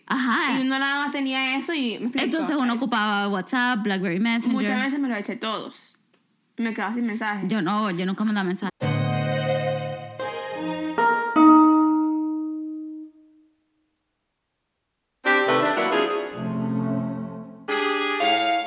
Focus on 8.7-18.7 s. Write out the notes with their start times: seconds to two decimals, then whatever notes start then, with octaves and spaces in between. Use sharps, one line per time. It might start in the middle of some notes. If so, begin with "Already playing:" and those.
8.82 A2 D3 B3 C5 D#5 F#5
10.20 G#4 A#4 C5 D#5
10.57 F2 D#4
10.98 A#4
11.36 D#4
15.25 C4 D4 G4
15.47 C3 D#3 A3 B4 E5
15.63 D4
15.76 F#3 A#3 E4 F#4 F#5
15.92 C4 D4 F4 G#4
16.31 C3 F3 A3 C4 C#4
17.69 D4 G4 G#4
18.20 A2 C#5 F5